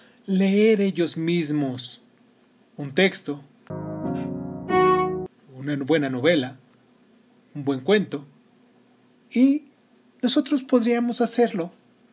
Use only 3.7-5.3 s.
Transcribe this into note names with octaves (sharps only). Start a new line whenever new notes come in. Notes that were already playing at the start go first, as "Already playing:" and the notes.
Already playing: G#1 G#2 F#3
E2 C#3 F#3 C#4
D#2 D#3 F#3 F#4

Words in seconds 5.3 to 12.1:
una buena novela, un buen cuento, y nosotros podríamos hacerlo